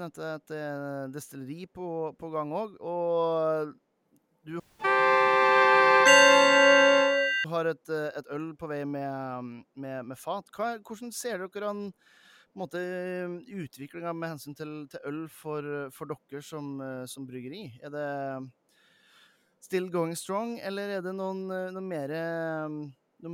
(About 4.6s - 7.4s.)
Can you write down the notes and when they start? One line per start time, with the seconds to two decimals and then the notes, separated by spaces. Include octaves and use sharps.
4.84 G4 C5 A5
6.06 C#4 C#5 G6 B6 F7